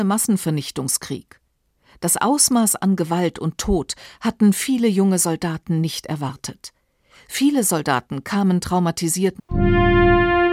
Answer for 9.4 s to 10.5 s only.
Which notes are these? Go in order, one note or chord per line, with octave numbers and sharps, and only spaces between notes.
D1 G2 F4